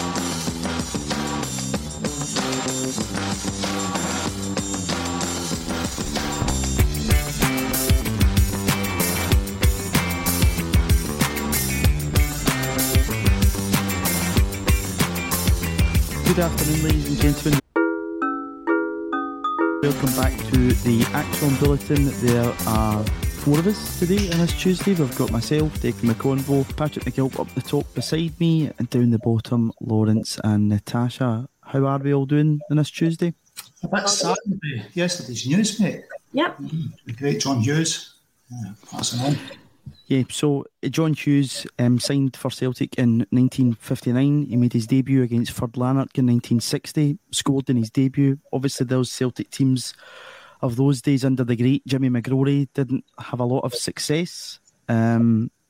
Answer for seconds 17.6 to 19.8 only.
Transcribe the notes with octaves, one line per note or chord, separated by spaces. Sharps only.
E4 G#4 B4
C#4 E6
E4 G#4 B4
C#4 D#6
D#6
E4 G#4 B4